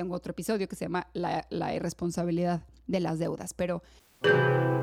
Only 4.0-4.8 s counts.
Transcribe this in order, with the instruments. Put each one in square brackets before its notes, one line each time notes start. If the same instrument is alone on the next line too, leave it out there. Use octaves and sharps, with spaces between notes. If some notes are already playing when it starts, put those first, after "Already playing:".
[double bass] C3 [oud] E3 F#3 [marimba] G#4 G6